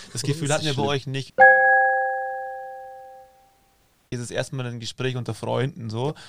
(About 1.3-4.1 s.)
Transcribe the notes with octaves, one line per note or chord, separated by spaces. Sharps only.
C5 G5 G#6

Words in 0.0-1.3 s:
Das Gefühl Das hatten wir bei euch nicht.